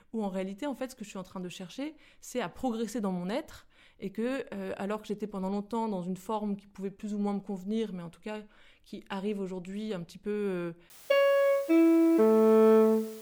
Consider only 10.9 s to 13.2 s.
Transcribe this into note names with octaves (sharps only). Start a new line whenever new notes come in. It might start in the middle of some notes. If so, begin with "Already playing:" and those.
C#5
E4
A3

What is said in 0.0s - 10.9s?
ou en réalité en fait ce que je suis en train de chercher, c'est à progresser dans mon être, et que alors que j'étais pendant longtemps dans une forme qui pouvait plus ou moins me convenir, mais en tout cas qui arrive aujourd'hui un petit peu